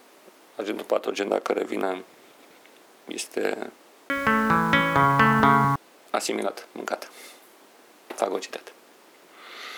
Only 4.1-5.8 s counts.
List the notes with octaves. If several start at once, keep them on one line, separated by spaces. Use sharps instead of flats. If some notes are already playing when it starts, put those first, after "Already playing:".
Already playing: C#4
A3
E3
C#4
C#3
A3
C#3